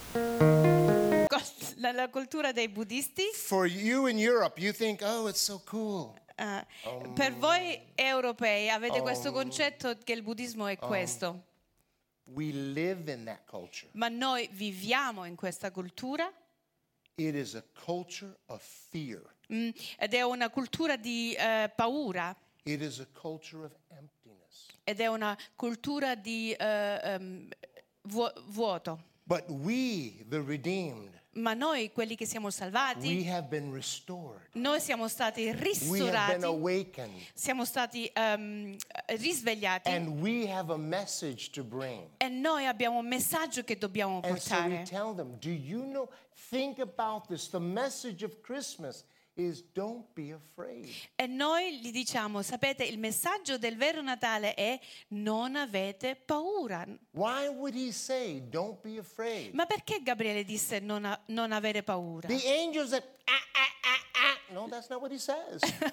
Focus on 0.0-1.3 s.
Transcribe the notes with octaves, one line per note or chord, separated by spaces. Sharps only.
A#3
D#3
F4
G#3
D#4